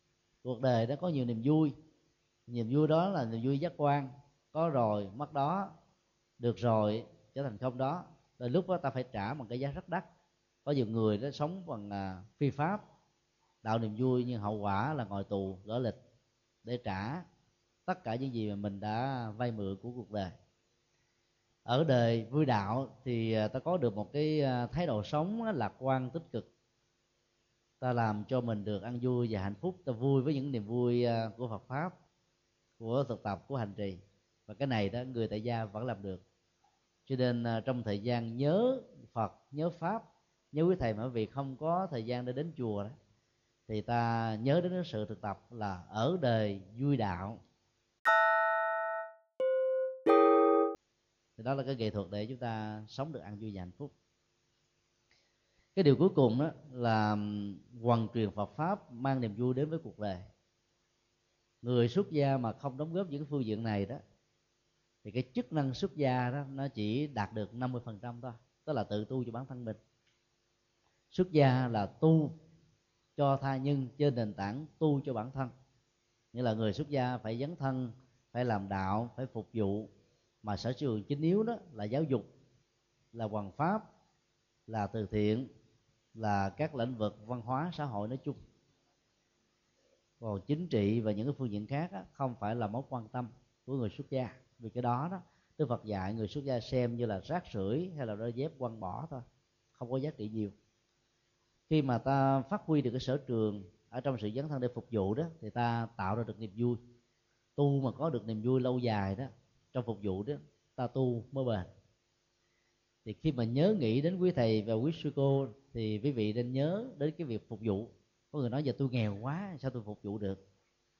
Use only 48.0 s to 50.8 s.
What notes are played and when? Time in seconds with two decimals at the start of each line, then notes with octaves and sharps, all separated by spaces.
48.05 E5 A5 E6 F#6 A#6
49.40 C5
50.06 E4 G#4 A#4 C#5 G5 D#6